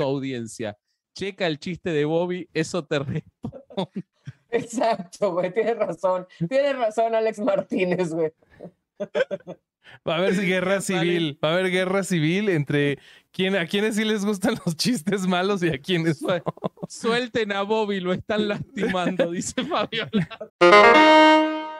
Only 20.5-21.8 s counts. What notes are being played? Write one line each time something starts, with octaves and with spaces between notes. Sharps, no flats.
F3
G#3
A#3
D#4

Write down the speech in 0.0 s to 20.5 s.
audiencia. Checa el chiste de Bobby, eso te re- Exacto, güey, tienes razón. Tienes razón, Alex Martínez, güey. Va a haber guerra civil. Va a haber guerra civil entre quién, a quienes sí les gustan los chistes malos y a quienes no. Suelten a Bobby, lo están lastimando, dice Fabiola.